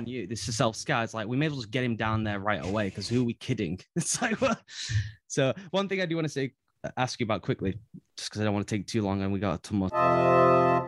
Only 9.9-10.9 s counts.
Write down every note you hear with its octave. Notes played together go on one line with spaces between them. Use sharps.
F2 C3 F4 D#5 E5 A5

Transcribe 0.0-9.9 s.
knew this is self scout. It's like we may as well just get him down there right away because who are we kidding? It's like? So one thing I do want to say, ask you about quickly, just because I don't want to take too long and we got a ton more